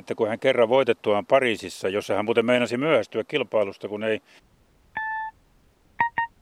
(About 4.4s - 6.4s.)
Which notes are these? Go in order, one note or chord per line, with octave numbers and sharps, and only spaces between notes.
A5
A#5
A#5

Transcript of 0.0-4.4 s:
että kun hän kerran voitettuaan Pariisissa, jossa hän muuten meinasi myöhästyä kilpailusta, kun ei